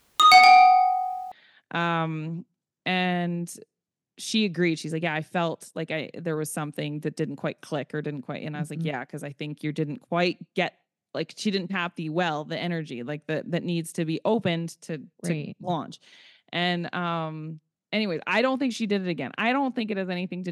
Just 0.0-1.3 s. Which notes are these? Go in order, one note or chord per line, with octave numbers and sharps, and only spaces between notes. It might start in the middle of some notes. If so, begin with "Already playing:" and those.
D#6
F#5
G5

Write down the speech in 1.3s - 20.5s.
Um and she agreed. She's like yeah i felt like i there was something that didn't quite click or didn't quite and i was Mhm. like yeah because i think you didn't quite get like she didn't tap the well the energy like that that needs to be opened to to launch. And um anyways i don't think she did it again i don't think it has anything to